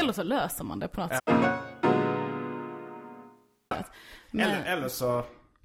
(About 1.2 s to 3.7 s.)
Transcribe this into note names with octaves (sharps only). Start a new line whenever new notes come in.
F2 A#2 C#3 A#3 D#4
C#5 F#5
A#2 D3 F#3 G#3 B3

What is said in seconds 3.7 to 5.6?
sätt. Men, Eller, eller så,